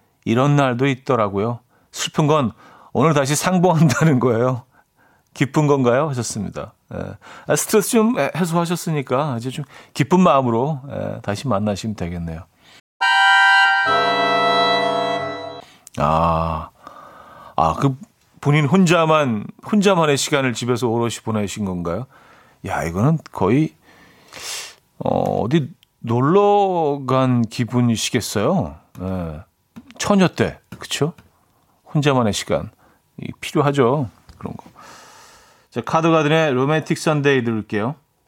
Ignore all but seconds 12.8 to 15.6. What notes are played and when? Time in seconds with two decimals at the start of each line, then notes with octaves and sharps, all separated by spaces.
13.01 G5 A#5 B5 F6 G6
13.86 G2 C#3 E5 E6